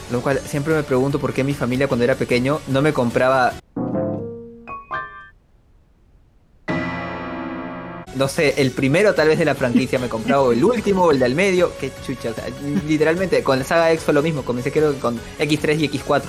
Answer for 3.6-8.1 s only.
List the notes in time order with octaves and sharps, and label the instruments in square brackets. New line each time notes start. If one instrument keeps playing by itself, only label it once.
[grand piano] B2 F3 G#3 B3 C#4 D#4
G#2 D3 F3 E4 C5 E5
A#3
C#6 D#7
C6 D6 G6 A6
[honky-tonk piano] B1 F2 E3 D#5 B6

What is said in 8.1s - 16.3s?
no sé, el primero tal vez de la franquicia, me compraba el último o el del medio. Qué chucha. literalmente con la saga X fue lo mismo. Comencé creo con X3 y X4.